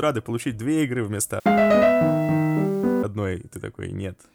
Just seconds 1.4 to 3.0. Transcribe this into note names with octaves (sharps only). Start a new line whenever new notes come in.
G#3 F5
E5
B3 D#5
E5
D#3
D#3
G3
B3